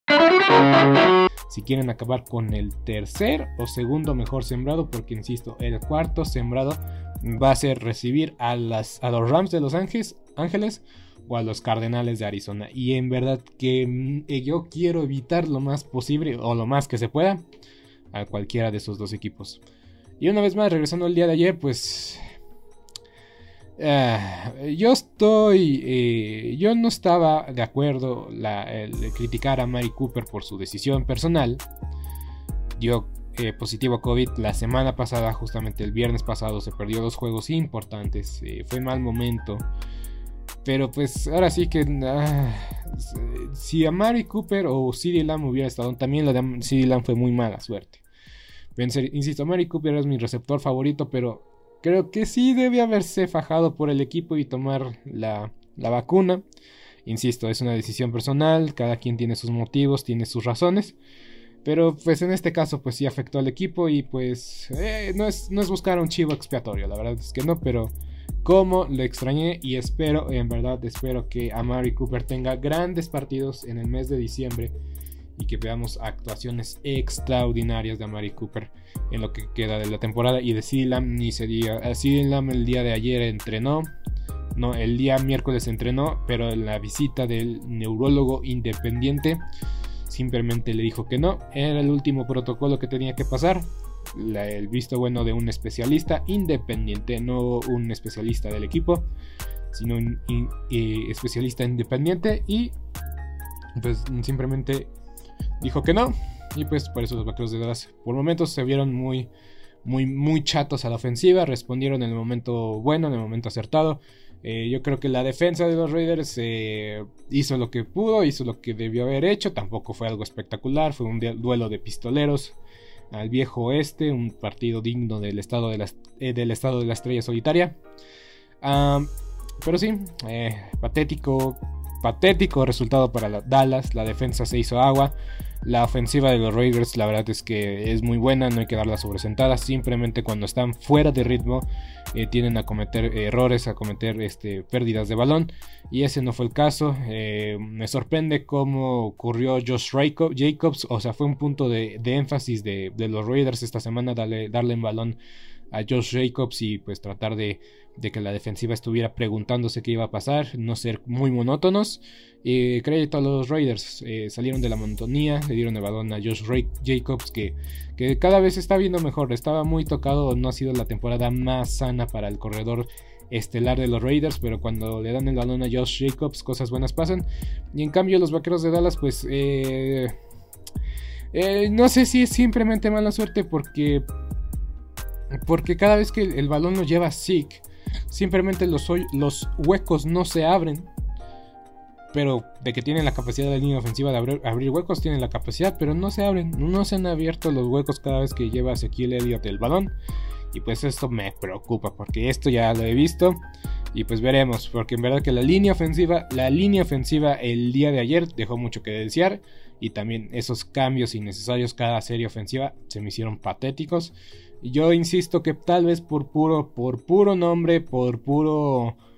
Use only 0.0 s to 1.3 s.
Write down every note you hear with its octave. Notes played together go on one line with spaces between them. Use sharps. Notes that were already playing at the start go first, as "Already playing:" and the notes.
D4
E4
F#4
G4
C#3 F#4 A#4
E4 G4
F#3 E4 G4